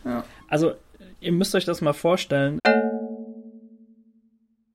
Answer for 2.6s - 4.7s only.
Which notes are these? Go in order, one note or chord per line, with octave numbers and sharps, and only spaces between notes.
A3 A#3 A4 C#5 D#5 G#5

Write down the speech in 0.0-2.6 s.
Ja. Also ihr müsst euch das mal vorstellen.